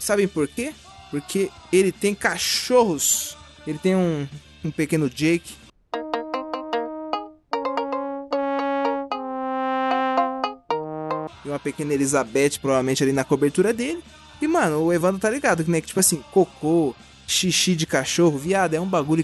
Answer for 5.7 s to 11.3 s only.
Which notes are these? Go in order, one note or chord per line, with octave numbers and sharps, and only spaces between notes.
A#3 D#4
A#3
C4
C4
A#3
G#4
C#4 A#4
C5
A#4
C5
C#4 C#5
C#5
A#4
C4 G#4
F#4
F4
G#4
D#3 A#4
C5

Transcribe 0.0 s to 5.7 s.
sabem por quê? Porque ele tem cachorros, ele tem um, um pequeno Jake